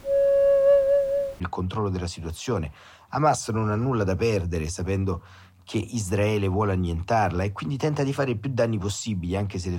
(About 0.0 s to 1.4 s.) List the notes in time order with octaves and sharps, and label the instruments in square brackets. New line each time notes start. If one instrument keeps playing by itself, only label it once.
[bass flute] C#5